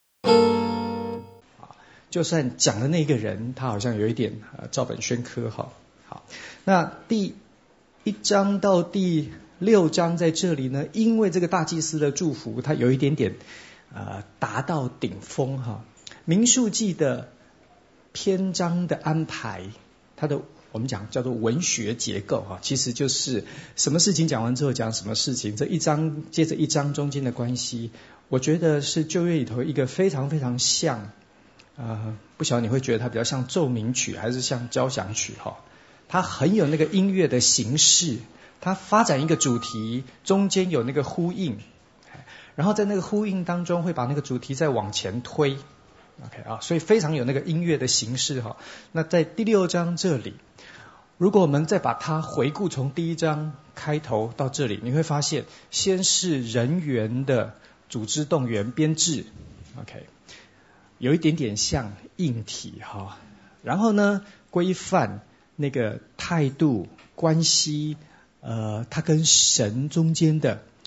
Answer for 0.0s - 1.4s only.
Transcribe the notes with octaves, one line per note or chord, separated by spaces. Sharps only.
G2 A#3 A4